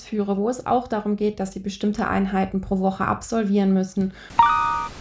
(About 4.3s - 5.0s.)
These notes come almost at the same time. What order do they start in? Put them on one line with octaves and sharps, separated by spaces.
A#5 D6 F#6 D#6